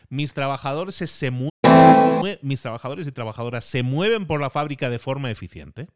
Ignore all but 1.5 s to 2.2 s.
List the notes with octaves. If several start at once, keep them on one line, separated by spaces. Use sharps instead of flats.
G2 E3 A3 C4 E4